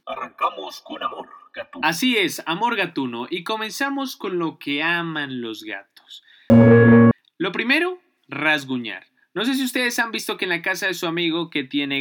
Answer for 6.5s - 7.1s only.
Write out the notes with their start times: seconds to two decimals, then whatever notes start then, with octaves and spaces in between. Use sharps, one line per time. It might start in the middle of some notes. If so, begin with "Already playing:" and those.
Already playing: A#2 A#3 C#5
6.61 A#3
6.82 A#3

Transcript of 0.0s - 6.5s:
Arrancamos con amor, gatuno. Así es, amor gatuno, y comenzamos con lo que aman los gatos.